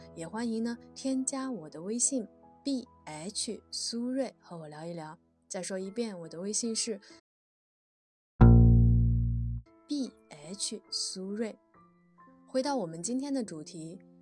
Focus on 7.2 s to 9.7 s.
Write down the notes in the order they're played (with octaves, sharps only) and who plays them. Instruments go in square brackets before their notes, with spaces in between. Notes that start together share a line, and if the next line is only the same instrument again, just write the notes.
[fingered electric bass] A#1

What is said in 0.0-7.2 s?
也欢迎呢添加我的微信 b h 苏瑞和我聊一聊。再说一遍，我的微信是